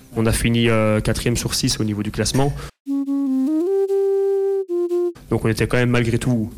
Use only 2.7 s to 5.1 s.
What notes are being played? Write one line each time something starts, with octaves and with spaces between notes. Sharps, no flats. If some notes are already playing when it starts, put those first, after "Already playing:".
C#4
C#4
C4
D#4
F4
G4
G4
F4
F4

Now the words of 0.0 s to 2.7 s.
On a fini 4 euh, quatrième sur 6 au niveau du classement,